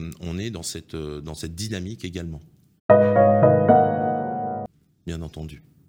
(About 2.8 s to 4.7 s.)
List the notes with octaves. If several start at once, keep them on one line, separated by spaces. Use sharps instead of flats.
G#2 B4 D#5
G#2 C#5 F5
D#3 B4 D#5
A#3 D#5 F#5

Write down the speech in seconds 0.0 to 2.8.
on est dans cette dans cette dynamique également,